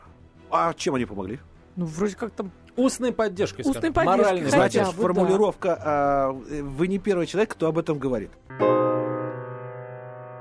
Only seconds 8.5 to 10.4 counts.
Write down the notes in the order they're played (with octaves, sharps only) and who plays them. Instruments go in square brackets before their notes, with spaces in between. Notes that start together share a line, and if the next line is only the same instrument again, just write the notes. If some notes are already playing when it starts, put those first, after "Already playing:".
Already playing: [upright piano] C3
[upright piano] B2 [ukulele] D#4 G#4 C5